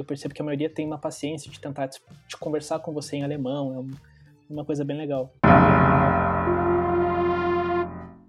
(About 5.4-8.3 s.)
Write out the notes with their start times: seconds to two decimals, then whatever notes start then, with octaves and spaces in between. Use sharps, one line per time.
5.44 F1 B1 C#3
6.47 F4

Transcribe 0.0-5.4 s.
percebo que a maioria tem uma paciência de tentar de, de conversar com você em alemão. É um, uma coisa bem legal.